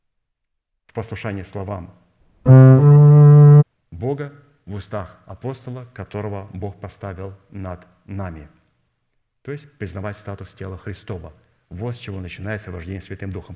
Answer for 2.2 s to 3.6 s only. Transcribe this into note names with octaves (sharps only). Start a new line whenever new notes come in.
C3
D3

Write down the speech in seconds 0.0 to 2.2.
в послушании словам